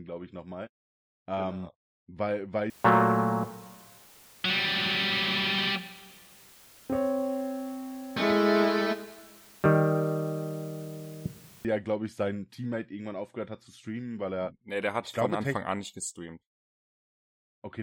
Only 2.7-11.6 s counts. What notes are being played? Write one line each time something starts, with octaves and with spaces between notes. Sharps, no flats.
A#2 F#3 A3 A#3
F#3 G3
C4 C#5
G#3 A3 E4
D#3 G3